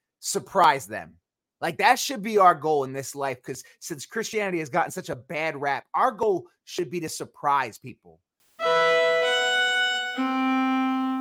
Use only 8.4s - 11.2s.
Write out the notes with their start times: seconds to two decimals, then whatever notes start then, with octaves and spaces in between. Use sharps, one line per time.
8.61 B4 E5
9.24 F#5
10.16 C4